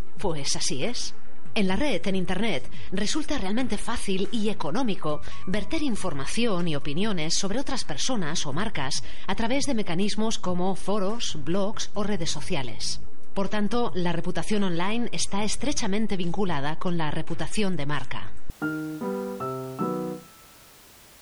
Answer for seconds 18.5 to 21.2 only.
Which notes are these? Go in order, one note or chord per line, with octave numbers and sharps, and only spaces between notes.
D#3 F6
G3 B3
C3 E6
D#3 F#3 B3 E6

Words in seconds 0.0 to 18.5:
Pues así es. En la red, en Internet, resulta realmente fácil y económico verter información y opiniones sobre otras personas o marcas a través de mecanismos como foros, blogs o redes sociales. Por tanto, la reputación online está estrechamente vinculada con la reputación de marca.